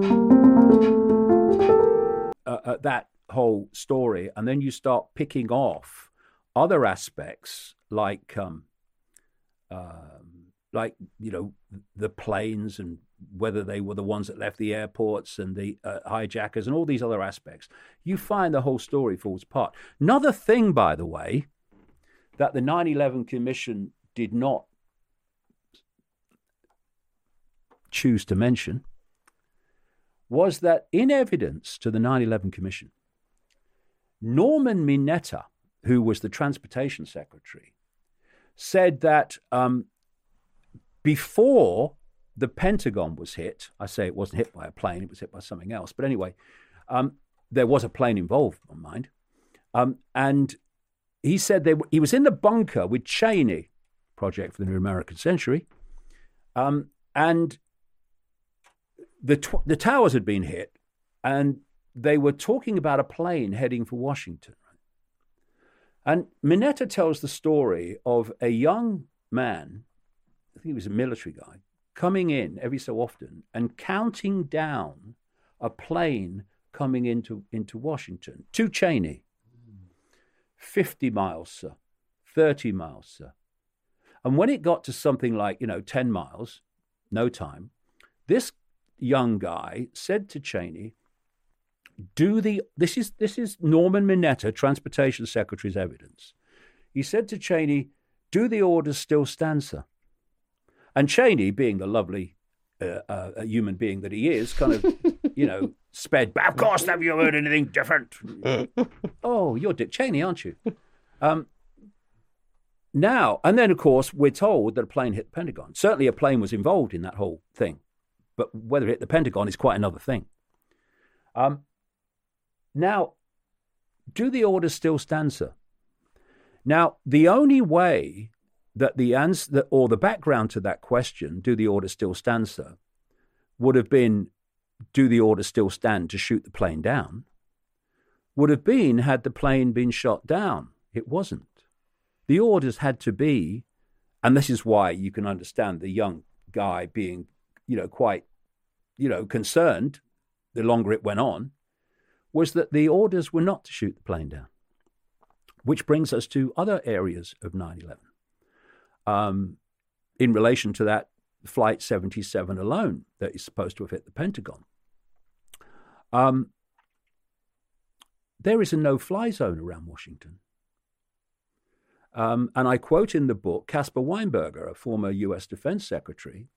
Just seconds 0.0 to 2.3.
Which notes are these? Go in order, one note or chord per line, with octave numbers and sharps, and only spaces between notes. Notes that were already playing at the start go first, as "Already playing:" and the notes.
Already playing: G3
A#3
C4
C4
A#3
A3
A3
F4
G4
G4
A4
A#4